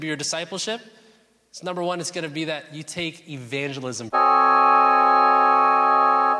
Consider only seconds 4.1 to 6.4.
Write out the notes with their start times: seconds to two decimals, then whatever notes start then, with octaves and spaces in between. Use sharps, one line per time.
4.13 C4 F#4 A4 C#5 D#5 G#5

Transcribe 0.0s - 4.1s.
be your discipleship? So, number one, it's going to be that you take evangelism